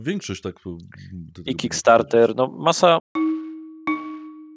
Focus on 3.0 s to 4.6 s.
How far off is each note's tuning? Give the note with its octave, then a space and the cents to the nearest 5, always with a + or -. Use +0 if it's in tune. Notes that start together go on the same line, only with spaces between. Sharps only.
D#4 +30
D#4 -10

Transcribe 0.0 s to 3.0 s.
większość tak. I Kickstarter, no masa,